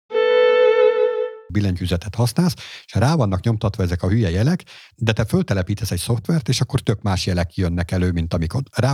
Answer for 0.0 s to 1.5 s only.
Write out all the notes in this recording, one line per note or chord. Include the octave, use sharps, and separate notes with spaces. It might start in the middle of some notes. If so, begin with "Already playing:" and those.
A4 B4